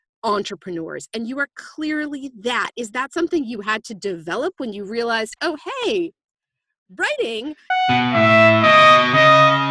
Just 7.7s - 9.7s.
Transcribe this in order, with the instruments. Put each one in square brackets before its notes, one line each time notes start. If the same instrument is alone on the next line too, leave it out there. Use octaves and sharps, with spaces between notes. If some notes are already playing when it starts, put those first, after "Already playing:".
Already playing: [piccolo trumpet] F#5
[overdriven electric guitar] B2
[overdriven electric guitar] A2 [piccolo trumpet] E5
[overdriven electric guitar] B2 [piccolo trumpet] D#5
[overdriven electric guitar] C#3 [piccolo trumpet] D#5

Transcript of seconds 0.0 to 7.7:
entrepreneurs and you are clearly that. Is that something you had to develop when you realized oh hey writing